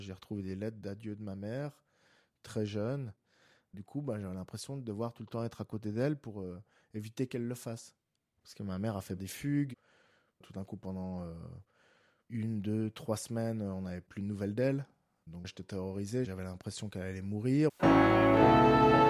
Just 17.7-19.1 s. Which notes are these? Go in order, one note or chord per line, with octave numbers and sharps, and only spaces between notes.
A1 A2 E3 F#3 C#4 E4
C#2 B2 B3 E4 A4
C#3 E3 C#4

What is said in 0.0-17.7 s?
j'ai retrouvé des lettres d'adieu de ma mère, très jeune. Du coup, ben, j'avais l'impression de devoir tout le temps être à côté d'elle pour euh, éviter qu'elle le fasse. Parce que ma mère a fait des fugues. Tout d'un coup, pendant une, deux, trois semaines, on n'avait plus de nouvelles d'elle. Donc j'étais terrorisé, j'avais l'impression qu'elle allait mourir.